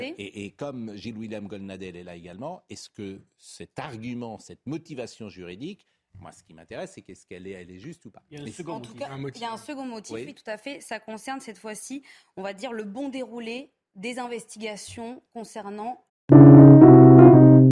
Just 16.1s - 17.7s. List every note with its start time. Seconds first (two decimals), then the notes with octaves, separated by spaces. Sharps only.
16.31 C#3 D4 E4
16.57 D#4
16.81 C3 E4 F#4
17.18 F4
17.25 E4
17.33 C3 D#4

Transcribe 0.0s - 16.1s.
et, et comme Gilles-William Goldnadel est là également, est-ce que cet argument, cette motivation juridique, moi, ce qui m'intéresse, c'est qu'est-ce qu'elle est, elle est juste ou pas Il y a un second En tout motif. cas, Un motif. il y a un second motif, Oui. oui. tout à fait. Ça concerne cette fois-ci, on va dire, le bon déroulé des investigations concernant